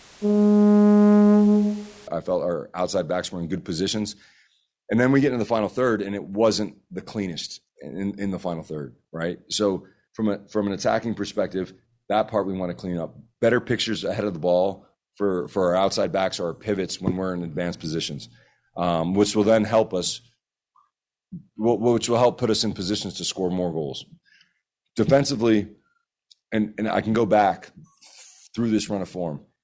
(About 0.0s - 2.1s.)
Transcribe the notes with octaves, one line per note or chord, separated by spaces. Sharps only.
G#3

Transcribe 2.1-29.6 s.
I felt our outside backs were in good positions. And then we get into the final third, and it wasn't the cleanest in, in the final third, right? So from a from an attacking perspective, that part we want to clean up. Better pictures ahead of the ball for for our outside backs or our pivots when we're in advanced positions, um, which will then help us, which will help put us in positions to score more goals. Defensively, and and I can go back through this run of form